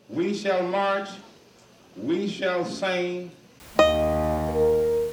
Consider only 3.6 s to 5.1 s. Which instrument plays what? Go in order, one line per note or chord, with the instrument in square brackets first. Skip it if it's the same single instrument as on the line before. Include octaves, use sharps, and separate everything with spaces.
[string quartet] D#2 [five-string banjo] D#5
[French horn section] A#4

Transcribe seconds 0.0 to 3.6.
We shall march, we shall sing,